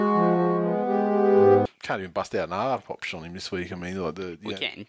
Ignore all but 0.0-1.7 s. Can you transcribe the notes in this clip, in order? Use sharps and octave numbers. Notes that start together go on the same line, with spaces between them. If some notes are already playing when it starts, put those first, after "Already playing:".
Already playing: G#3 F#4
F3
G#3
B3
G#3 G4
B3
G#2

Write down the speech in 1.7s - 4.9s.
can't even bust out an option on him this week. I mean, like the We know- can.